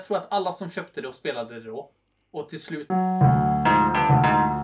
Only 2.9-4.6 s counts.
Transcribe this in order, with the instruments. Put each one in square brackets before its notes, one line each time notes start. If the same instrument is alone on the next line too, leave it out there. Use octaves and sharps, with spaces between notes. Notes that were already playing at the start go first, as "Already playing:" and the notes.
Already playing: [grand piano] F#3
D2
[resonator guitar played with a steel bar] G#2 [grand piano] F3
[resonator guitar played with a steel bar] G2
[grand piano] D2
[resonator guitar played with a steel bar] G#2